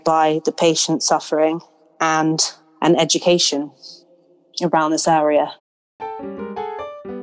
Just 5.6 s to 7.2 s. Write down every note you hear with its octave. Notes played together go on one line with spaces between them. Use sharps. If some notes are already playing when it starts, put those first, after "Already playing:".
A4 G5 A5
G3 C#4
G3 G#3 A#4
G#4 A4 F#5 G#5
D5
G3 B3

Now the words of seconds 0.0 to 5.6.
by the patient suffering and and education around this area.